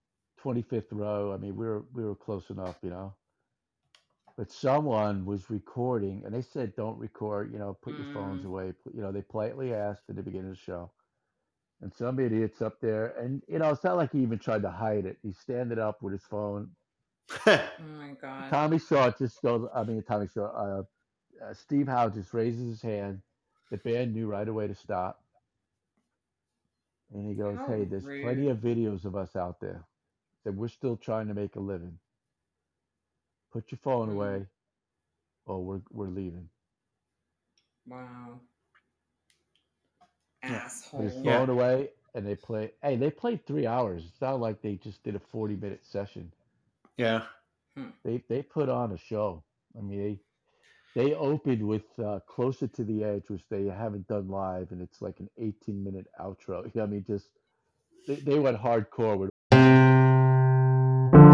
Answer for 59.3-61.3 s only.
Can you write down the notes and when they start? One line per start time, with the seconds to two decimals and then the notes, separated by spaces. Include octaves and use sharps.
59.52 C3
61.13 D3 F3